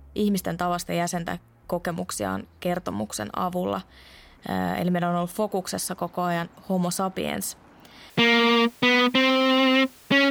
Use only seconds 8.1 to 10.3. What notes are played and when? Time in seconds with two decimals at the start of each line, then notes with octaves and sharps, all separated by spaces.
8.19 A#3
8.83 B3
9.15 C4
10.12 C#4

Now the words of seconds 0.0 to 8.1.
ihmisten tavasta jäsentää kokemuksiaan kertomuksen avulla. Eli meidän on ollut fokuksessa koko ajan homo sapiens.